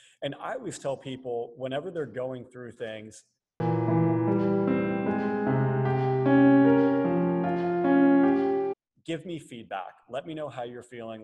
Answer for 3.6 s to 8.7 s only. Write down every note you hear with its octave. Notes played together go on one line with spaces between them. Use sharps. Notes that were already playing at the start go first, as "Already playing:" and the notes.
Already playing: A#2 E3
E3
G3
C4
G#3
C3
G4
C#4
A#4
F3
F4
C#4
G4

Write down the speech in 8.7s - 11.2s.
give me feedback. Let me know how you're feeling.